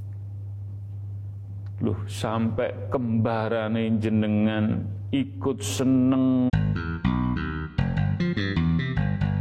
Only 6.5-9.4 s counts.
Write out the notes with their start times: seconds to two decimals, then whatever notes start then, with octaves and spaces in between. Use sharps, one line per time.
6.53 G#1
6.75 E2
7.04 B1
7.36 D#2
7.78 F1
7.96 G1
8.20 F3
8.37 G2
8.56 E2
8.79 C3
8.96 G1
9.21 G1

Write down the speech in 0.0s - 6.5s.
Loh sampai kembarane jenengan ikut seneng